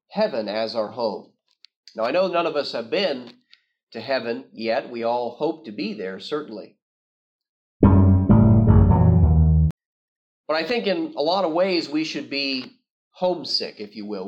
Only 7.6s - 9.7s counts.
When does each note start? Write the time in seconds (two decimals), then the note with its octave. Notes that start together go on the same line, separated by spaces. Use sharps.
7.83 F#2 G3 C#4
8.29 F#1 A2 G3
8.67 A1 F#2 C#3
8.89 F2 A#2 E3 F#3
9.22 D#2